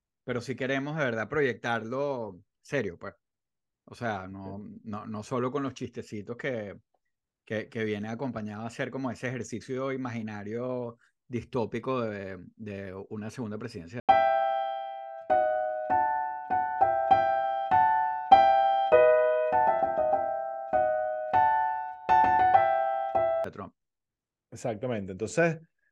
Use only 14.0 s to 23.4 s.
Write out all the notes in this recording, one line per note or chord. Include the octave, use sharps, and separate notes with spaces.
E5 G5
D#5 F#5
F#5 A5
F#5 A5
E5 G5
E5 G5
F#5 A5
E5 G5
B4 D#5
F#5 A5
E5 G5
E5 G5
D#5 F#5
E5 G5
D#5 F#5
F#5 A5
F#5 A5
F#5 A5
F#5 A5
E5 G5
E5 G5